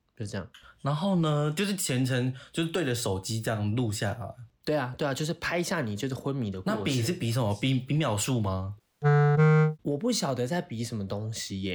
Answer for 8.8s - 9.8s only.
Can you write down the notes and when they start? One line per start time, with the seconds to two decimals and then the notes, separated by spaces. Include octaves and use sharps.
9.04 D3
9.37 D#3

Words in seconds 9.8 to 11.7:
我不晓得在比什么东西耶。